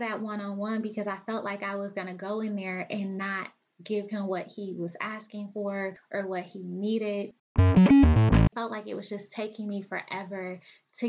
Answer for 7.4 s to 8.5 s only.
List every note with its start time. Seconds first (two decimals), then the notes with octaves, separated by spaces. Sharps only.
7.58 F#2
7.77 F#3
7.90 C#4
8.03 D#2
8.16 A2
8.32 A1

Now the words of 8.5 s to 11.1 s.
felt like it was just taking me forever to